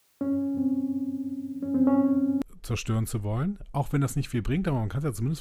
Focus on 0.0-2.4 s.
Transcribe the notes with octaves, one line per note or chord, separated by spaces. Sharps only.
C#4
C4
C#4
C4
C#4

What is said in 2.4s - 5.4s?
zerstören zu wollen, auch wenn das nicht viel bringt, aber man kann es ja zumindest